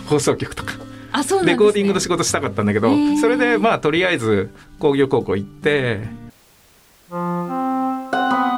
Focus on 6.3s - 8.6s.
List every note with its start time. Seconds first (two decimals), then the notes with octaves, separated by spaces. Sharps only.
7.10 F3
7.49 C4
8.13 C4 F#5
8.30 B3